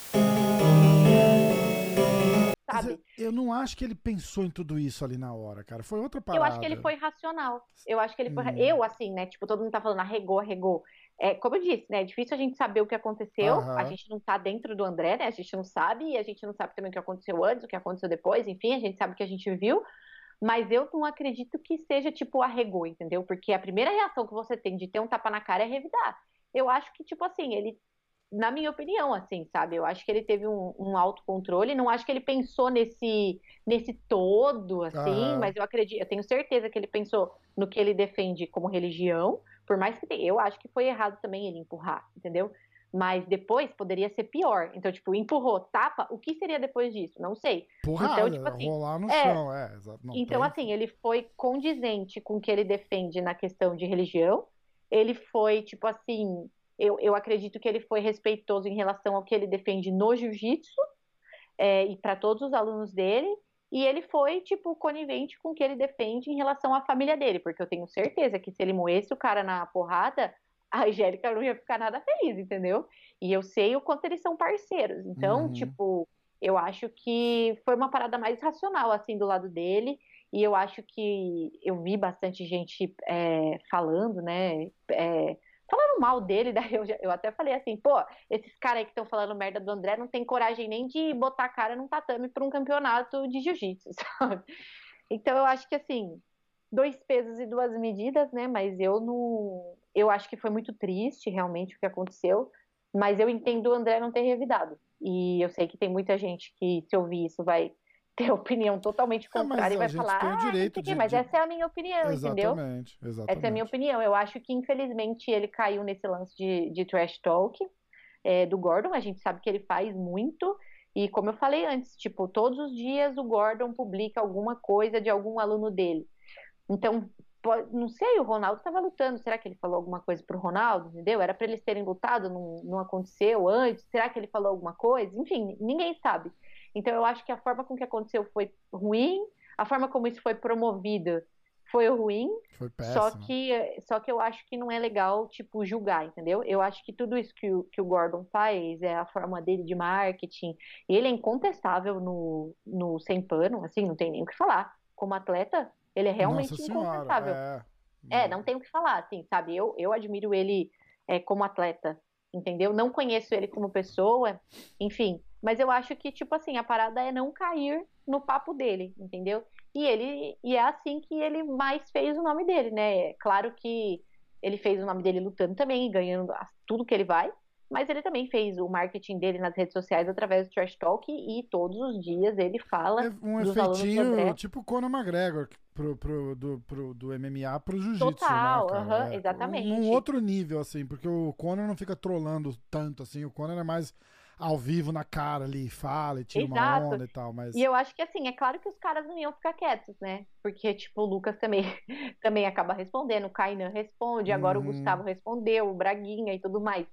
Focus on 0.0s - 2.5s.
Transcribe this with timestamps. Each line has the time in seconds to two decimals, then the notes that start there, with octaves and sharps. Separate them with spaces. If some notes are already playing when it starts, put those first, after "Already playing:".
0.14 C3 G#3
0.37 G#3
0.59 D#3 G3
0.83 G3
1.05 C3 A3
1.50 F#3
1.97 C3 G3
2.20 F#3
2.33 G#3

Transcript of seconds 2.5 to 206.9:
Eu, eu, não acho que ele pensou em tudo isso ali na hora, cara. Foi outra parada. Eu acho que ele foi racional. Eu acho que ele foi. Hum. Eu, assim, né? Tipo, todo mundo tá falando, arregou, arregou. É, como eu disse, né? É difícil a gente saber o que aconteceu. Uhum. A gente não tá dentro do André, né? A gente não sabe, e a gente não sabe também o que aconteceu antes, o que aconteceu depois, enfim, a gente sabe o que a gente viu. Mas eu não acredito que seja tipo arregou, entendeu? Porque a primeira reação que você tem de ter um tapa na cara é revidar. Eu acho que, tipo assim, ele na minha opinião, assim, sabe? Eu acho que ele teve um, um autocontrole, não acho que ele pensou nesse, nesse todo, assim, mas eu acredito, eu tenho certeza que ele pensou no que ele defende como religião, por mais que tenha, eu acho que foi errado também ele empurrar, entendeu? Mas depois poderia ser pior. Então, tipo, empurrou, tapa, o que seria depois disso? Não sei. Porrada, então, tipo assim, rolar no é, chão, é. Então, tem... assim, ele foi condizente com o que ele defende na questão de religião. Ele foi, tipo assim, eu, eu acredito que ele foi respeitoso em relação ao que ele defende no jiu-jitsu é, e para todos os alunos dele. E ele foi, tipo, conivente com o que ele defende em relação à família dele, porque eu tenho certeza que se ele moesse o cara na porrada, a Angélica não ia ficar nada feliz, entendeu? E eu sei o quanto eles são parceiros. Então, uhum. tipo, eu acho que foi uma parada mais racional, assim, do lado dele. E eu acho que eu vi bastante gente é, falando, né? É, falando mal dele, daí eu, eu até falei assim, pô, esses caras aí que estão falando merda do André não tem coragem nem de botar a cara num tatame para um campeonato de jiu-jitsu, sabe? Então eu acho que assim, dois pesos e duas medidas, né? Mas eu não. Eu acho que foi muito triste realmente o que aconteceu. Mas eu entendo o André não ter revidado. E eu sei que tem muita gente que, se ouvir isso, vai ter opinião totalmente é, contrária é, e vai falar, o direito ah, de, mas de... essa é a minha opinião, exatamente, entendeu? Exatamente. Essa é a minha opinião. Eu acho que, infelizmente, ele caiu nesse lance de, de trash talk é, do Gordon. A gente sabe que ele faz muito. E como eu falei antes, tipo, todos os dias o Gordon publica alguma coisa de algum aluno dele. Então, não sei, o Ronaldo estava lutando. Será que ele falou alguma coisa pro Ronaldo? Entendeu? Era para eles terem lutado, não, não aconteceu antes. Será que ele falou alguma coisa? Enfim, ninguém sabe. Então eu acho que a forma com que aconteceu foi ruim, a forma como isso foi promovido foi ruim. Foi péssimo. Só que, só que eu acho que não é legal, tipo, julgar, entendeu? Eu acho que tudo isso que o, que o Gordon faz, é a forma dele de marketing, ele é incontestável no, no sem pano, assim, não tem nem o que falar. Como atleta, ele é realmente Nossa incontestável. Senhora, é. é, não tem o que falar, assim, sabe? Eu, eu admiro ele é, como atleta, entendeu? Não conheço ele como pessoa, enfim, mas eu acho que, tipo assim, a parada é não cair no papo dele, entendeu? E ele e é assim que ele mais fez o nome dele, né? Claro que ele fez o nome dele lutando também, ganhando tudo que ele vai, mas ele também fez o marketing dele nas redes sociais através do Trash Talk e todos os dias ele fala é um efeitinho tipo Conor McGregor pro, pro, do, pro, do MMA pro jiu-jitsu, né, Total, né, uh -huh, é, exatamente. Num outro nível, assim, porque o Conor não fica trolando tanto, assim, o Conor é mais ao vivo na cara ali, fala e tira Exato. uma onda e tal, mas... E eu acho que assim, é claro que os caras não iam ficar quietos, né? Porque, tipo, o Lucas também, também acaba respondendo, o Kainan responde, agora uhum. o Gustavo respondeu, o Braguinha e tudo mais.